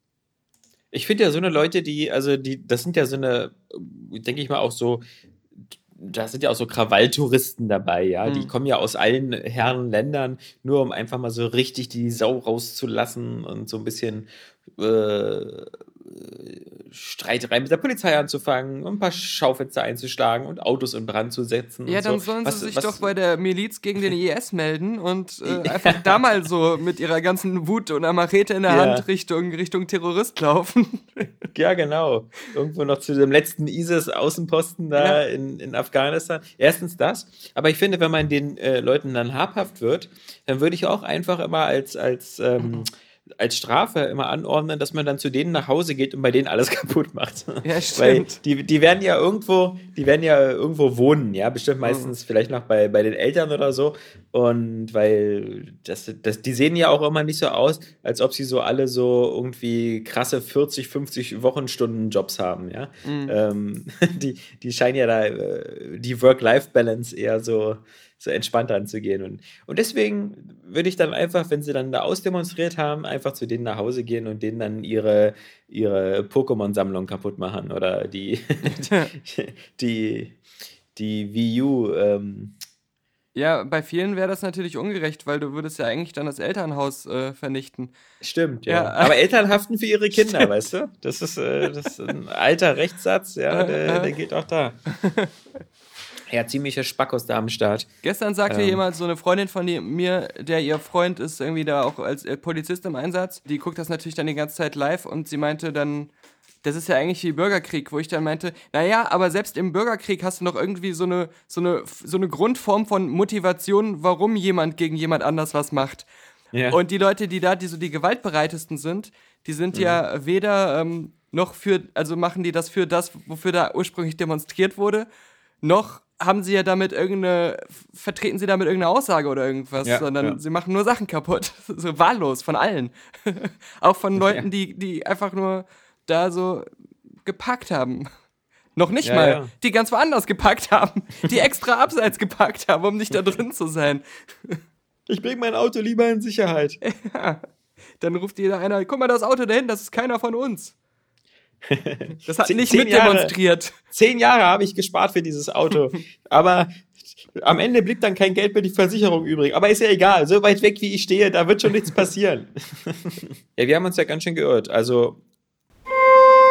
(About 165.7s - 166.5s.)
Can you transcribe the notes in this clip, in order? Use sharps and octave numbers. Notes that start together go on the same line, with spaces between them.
C5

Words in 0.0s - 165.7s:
Ich finde ja so eine Leute, die, also die, das sind ja so eine, denke ich mal auch so, da sind ja auch so Krawalltouristen dabei, ja. Die Mhm. kommen ja aus allen Herren Ländern, nur um einfach mal so richtig die Sau rauszulassen und so ein bisschen äh, Streiterei mit der Polizei anzufangen ein paar Schaufenster einzuschlagen und Autos in Brand zu setzen. ja, dann so. sollen Was- sie sich was- doch bei der Miliz gegen den IS melden und äh, einfach da mal so mit ihrer ganzen Wut und einer Machete in der Ja. Hand Richtung, Richtung Terrorist laufen. Ja, genau. Irgendwo noch zu dem letzten ISIS-Außenposten da Ja. in, in Afghanistan. Erstens das. Aber ich finde, wenn man den äh, Leuten dann habhaft wird, dann würde ich auch einfach immer als, als, ähm, als Strafe immer anordnen, dass man dann zu denen nach Hause geht und bei denen alles kaputt macht. Ja, Weil stimmt. die, die werden ja irgendwo, die werden ja irgendwo wohnen, ja, bestimmt meistens vielleicht noch bei, bei den Eltern oder so. Und weil das, das, die sehen ja auch immer nicht so aus, als ob sie so alle so irgendwie krasse 40, 50 Wochenstunden Jobs haben, ja. Ähm, die, die scheinen ja da äh, die Work-Life-Balance eher so, so entspannt anzugehen. Und, und deswegen würde ich dann einfach, wenn sie dann da ausdemonstriert haben, einfach zu denen nach Hause gehen und denen dann ihre, ihre Pokémon-Sammlung kaputt machen oder die, die, die Wii U. Ähm, Ja, bei vielen wäre das natürlich ungerecht, weil du würdest ja eigentlich dann das Elternhaus äh, vernichten. stimmt, ja. Ja. Aber Eltern haften für ihre Kinder, weißt du? Das ist, äh, das ist ein alter Rechtssatz, ja, der, der geht auch da. Ja, ziemliche Spackos da am Start. Gestern sagte Ähm. jemand, so eine Freundin von mir, der ihr Freund ist irgendwie da auch als äh, Polizist im Einsatz, die guckt das natürlich dann die ganze Zeit live und sie meinte dann, das ist ja eigentlich wie Bürgerkrieg, wo ich dann meinte, naja, aber selbst im Bürgerkrieg hast du noch irgendwie so eine, so eine, so eine Grundform von Motivation, warum jemand gegen jemand anders was macht. Ja. Und die Leute, die da, die so die gewaltbereitesten sind, die sind ja weder ähm, noch für, also machen die das für das, wofür da ursprünglich demonstriert wurde, noch haben sie ja damit irgendeine, vertreten sie damit irgendeine Aussage oder irgendwas, Ja, sondern ja. sie machen nur Sachen kaputt. so wahllos von allen. Auch von Leuten, Ja. die, die einfach nur da so gepackt haben. Noch nicht Ja, mal, ja. die ganz woanders gepackt haben, die extra abseits gepackt haben, um nicht da drin zu sein. Ich bringe mein Auto lieber in Sicherheit. Dann ruft jeder einer, guck mal, das Auto dahin, das ist keiner von uns. Das hat nicht zehn mitdemonstriert. Zehn Jahre habe ich gespart für dieses Auto. Aber am Ende blieb dann kein Geld für die Versicherung übrig. Aber ist ja egal, so weit weg wie ich stehe, da wird schon nichts passieren. ja, wir haben uns ja ganz schön geirrt. Also